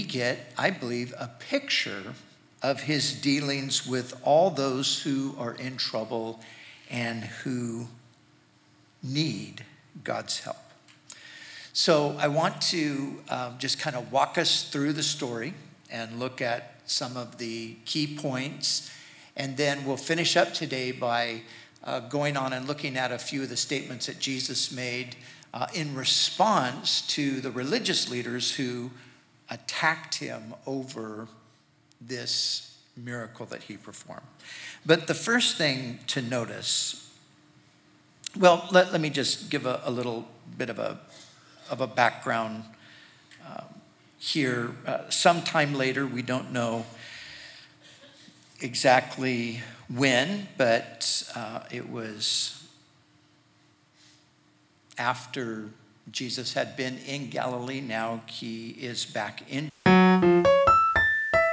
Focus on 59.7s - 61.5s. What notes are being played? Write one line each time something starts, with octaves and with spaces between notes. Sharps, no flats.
F#3
F3
C#5
E6
A6
E5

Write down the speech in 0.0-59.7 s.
get, I believe, a picture of his dealings with all those who are in trouble and who need God's help. So I want to um, just kind of walk us through the story and look at some of the key points. And then we'll finish up today by uh, going on and looking at a few of the statements that Jesus made uh, in response to the religious leaders who attacked him over this miracle that he performed. But the first thing to notice, well, let, let me just give a, a little bit of a, of a background um, here. Uh, sometime later, we don't know exactly when, but uh, it was after Jesus had been in Galilee. Now he is back in